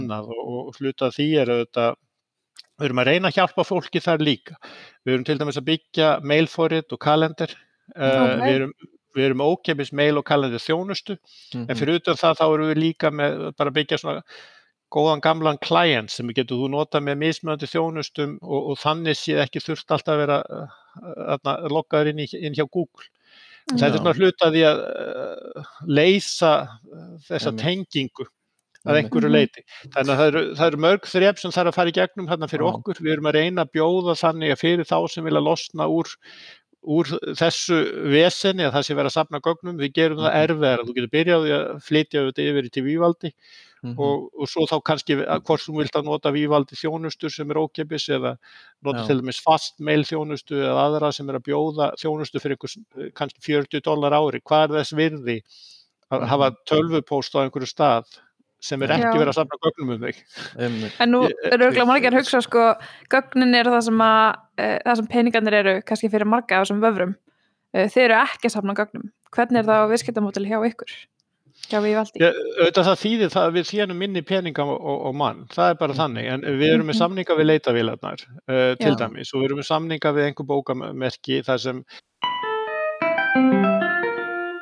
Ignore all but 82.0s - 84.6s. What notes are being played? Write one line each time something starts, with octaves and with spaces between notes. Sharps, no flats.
B5
A4
D#5
E4
G5
C4
G3
E5
F4
A#4
F4